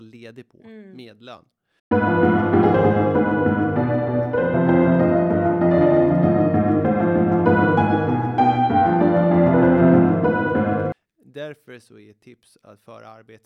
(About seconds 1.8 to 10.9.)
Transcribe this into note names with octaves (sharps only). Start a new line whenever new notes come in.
G#2 B4
F3
G#2
F3
G#2 G4
G#4
D#3
C5
G#2 G#4
D#3
G#2 B4
D#3
G#2
D#3
B2 D5
B2
B4
F2 C5
C3 F3
F2 C5
C3 F3
G2 D#5
F3
G2
F3
F2 D#5
D5
D3 F3 D#5
F2
D3 F3
G#2 D#5
D#3
G#2
D#3
G#2 C5
F3
G#2
F3
G#2 B4
D#3
G#2 G#5
D#3
B2
B2 G5
G2
F3
G2 D5
F3
F2
C3 F3
B4
F2 C5
C3 F3
G#2
D#3
G#2 B4
D#3
G#2 C5
D#3